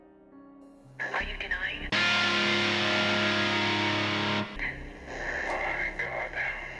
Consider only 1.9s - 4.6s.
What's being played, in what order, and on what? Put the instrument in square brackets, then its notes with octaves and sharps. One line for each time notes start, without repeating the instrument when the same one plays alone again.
[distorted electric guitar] G#2 F4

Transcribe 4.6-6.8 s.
My God.